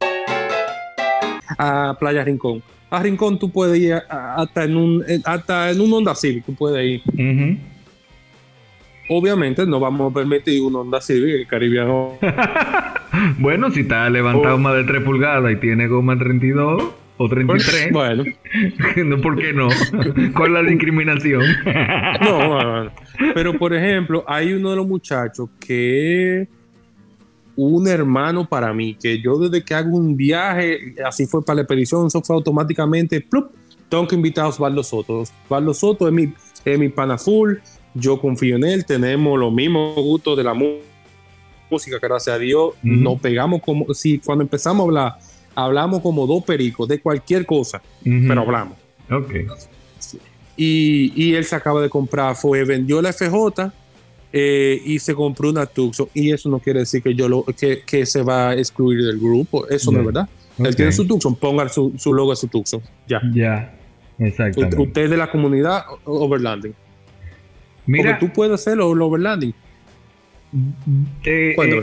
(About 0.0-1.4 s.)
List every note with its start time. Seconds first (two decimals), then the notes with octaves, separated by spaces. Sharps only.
0.01 F#4 C#5 D#5 G5 A5
0.27 G#3 F4 F#4 A4 C#5 G5
0.49 A4 B4 C5 E5 G#5
0.68 F5
0.98 G4 C5 E5 G5
1.22 G#3 A#3 D#4 G#4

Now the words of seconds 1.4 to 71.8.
a Playa Rincón. A Rincón tú puedes ir hasta en un en- hasta en un Honda Civic, tú puedes ir. Obviamente no vamos a permitir un Honda Civic el Bueno, si está levantado Oh. más de 3 pulgadas y tiene goma 32 o 33, Bueno, no, ¿por qué no? ¿Cuál es la discriminación? No, bueno, pero por ejemplo, hay uno de los muchachos que un hermano para mí, que yo desde que hago un viaje, así fue para la expedición, eso fue automáticamente, plup, tengo que invitar a Osvaldo Soto. Osvaldo Soto es mi, es mi pana full, yo confío en él, tenemos los mismos gustos de la música, gracias a Dios, nos pegamos como, si cuando empezamos a hablar, hablamos como dos pericos de cualquier cosa, pero hablamos. Ok. Y, y, él se acaba de comprar, fue, vendió la FJ eh, y se compró una Tucson. Y eso no quiere decir que yo lo, que, que se va a excluir del grupo, eso no es verdad. Él tiene su Tucson, ponga su, su logo a su Tucson. Ya. Ya, exactamente. Usted es de la comunidad overlanding. Mira, Porque tú puedes hacerlo, overlanding. eh, Cuéntame.